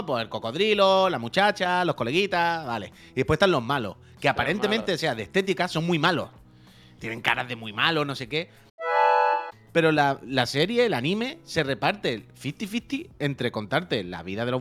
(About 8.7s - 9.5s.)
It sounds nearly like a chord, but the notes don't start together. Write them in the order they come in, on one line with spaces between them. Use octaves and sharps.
E5 B4 G#5 D5 A5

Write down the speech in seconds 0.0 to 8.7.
Pues el cocodrilo, la muchacha, los coleguitas, vale. Y después están los malos. Que aparentemente, malos. o sea, de estética, son muy malos. Tienen caras de muy malos, no sé qué.